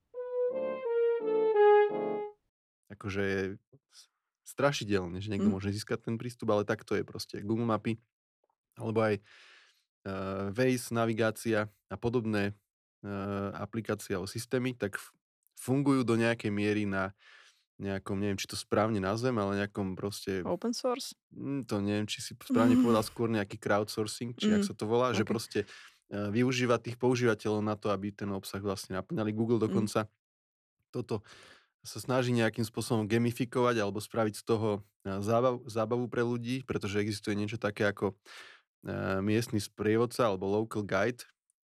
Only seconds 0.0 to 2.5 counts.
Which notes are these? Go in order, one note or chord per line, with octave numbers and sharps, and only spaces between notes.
B4
A#2 F#3 A3 D4 C5
A#4
F3 A#3 D4 A4
G#4
D3 F3 A3 C4 D#4 G#4